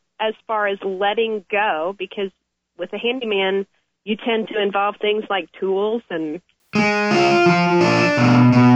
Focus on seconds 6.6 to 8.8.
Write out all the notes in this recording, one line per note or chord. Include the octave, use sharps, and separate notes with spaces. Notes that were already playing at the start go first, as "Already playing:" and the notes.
G#3
F4
F3
D4
B2
B2